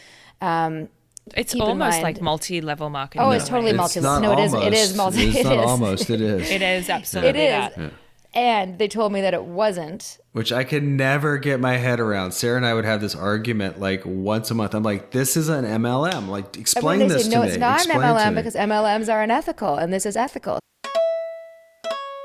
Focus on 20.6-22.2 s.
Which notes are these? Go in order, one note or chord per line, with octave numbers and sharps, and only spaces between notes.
C#5
E5
E5
C#5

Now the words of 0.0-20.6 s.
Um, It's almost mind- like multi-level marketing. oh it's in a totally way. multi no it is it is multi It's it not is. almost. It is. It is absolutely It is. that. And they told me that it wasn't. which I could never get my head around. Sarah and I would have this argument like once a month. I'm like, this is an MLM. Like, I mean, explain this say, to no, me. No, it's not Explain an MLM because MLMs are unethical, and this is ethical.